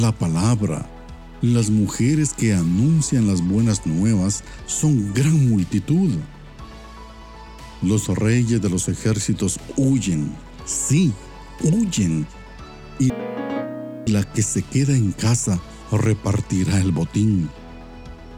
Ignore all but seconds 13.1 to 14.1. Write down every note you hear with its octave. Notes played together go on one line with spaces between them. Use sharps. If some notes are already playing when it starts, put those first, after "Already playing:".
Already playing: B2 G#3 A#3
B3
C#4
C#4
B2 D#4